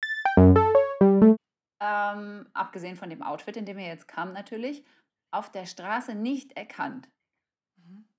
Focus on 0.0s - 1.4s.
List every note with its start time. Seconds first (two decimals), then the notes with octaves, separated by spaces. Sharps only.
0.03 A6
0.25 G5
0.37 F#2
0.56 A4
0.75 C#5
1.01 G3
1.22 A3